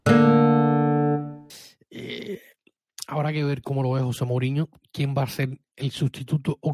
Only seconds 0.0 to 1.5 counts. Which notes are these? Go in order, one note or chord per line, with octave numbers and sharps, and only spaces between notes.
D3 A#3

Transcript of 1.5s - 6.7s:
eh, Habrá que ver cómo lo ve José Mourinho, quién va a ser el sustituto o